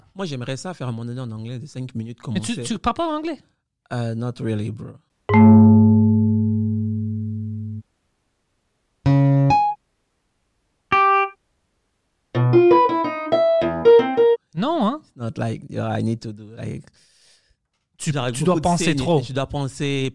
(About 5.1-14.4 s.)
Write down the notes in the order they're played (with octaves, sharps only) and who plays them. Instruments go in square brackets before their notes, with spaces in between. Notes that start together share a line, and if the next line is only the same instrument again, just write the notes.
[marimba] G#2 A3
[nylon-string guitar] C#3
G#5
[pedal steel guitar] G4
[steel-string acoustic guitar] B2
F4
B4
E4
D#4
E5
E2
A#4
C4
A#4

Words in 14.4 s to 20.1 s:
Non, hein? Not like, I need to do, like, Tu, tu dois penser scènes, trop. Je dois penser.